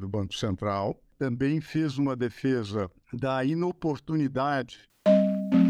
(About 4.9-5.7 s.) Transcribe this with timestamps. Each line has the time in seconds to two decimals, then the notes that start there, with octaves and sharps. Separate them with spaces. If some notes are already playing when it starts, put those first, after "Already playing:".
5.06 G3 C4 D#5
5.52 F#3 A3 C4